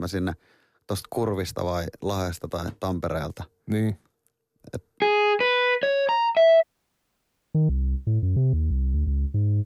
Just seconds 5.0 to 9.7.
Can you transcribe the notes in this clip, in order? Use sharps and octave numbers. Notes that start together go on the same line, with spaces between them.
G#4
B4
C#5
A#5
E5
D#3
C2
A2
F#2
C3
D#2
C2
D2
C#2
G#2